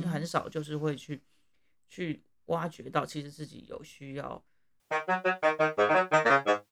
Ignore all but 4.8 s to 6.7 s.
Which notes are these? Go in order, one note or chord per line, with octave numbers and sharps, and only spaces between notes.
D#3
F#3
F#3
D#3
D#3
G#2
D#3
F#3
D#3
A#2
C#3
G#2